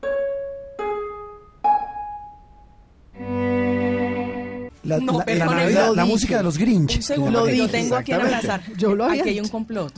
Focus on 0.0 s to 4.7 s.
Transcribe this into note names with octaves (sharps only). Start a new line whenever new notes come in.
C#5
G#4
G#5
G2 B3